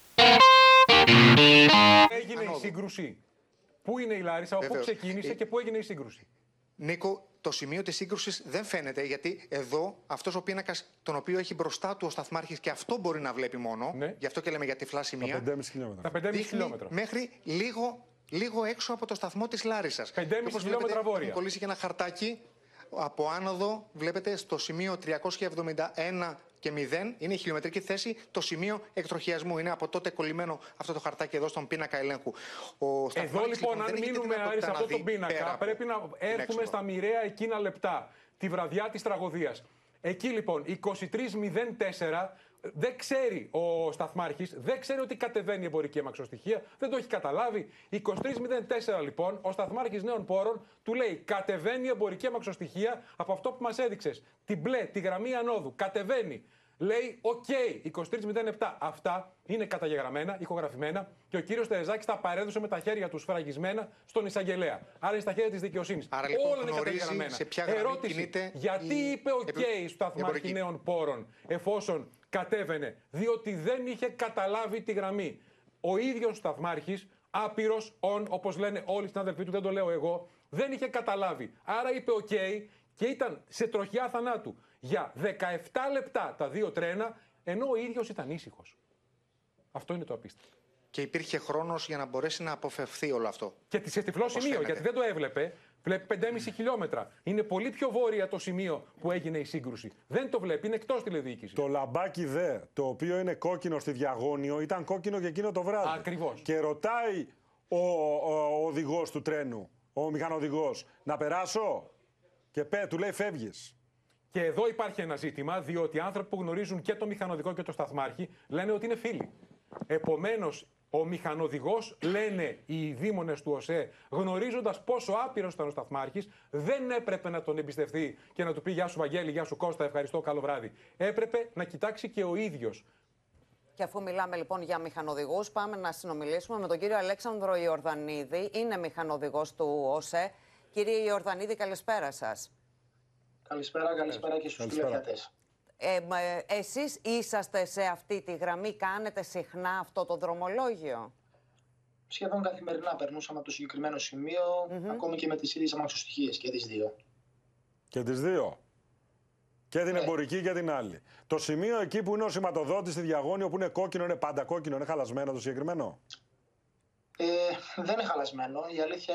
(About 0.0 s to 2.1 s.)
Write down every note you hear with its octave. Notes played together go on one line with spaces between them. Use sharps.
A#3 B3
C5
A#3 G4
C2 A#2
D3
D#4 G#4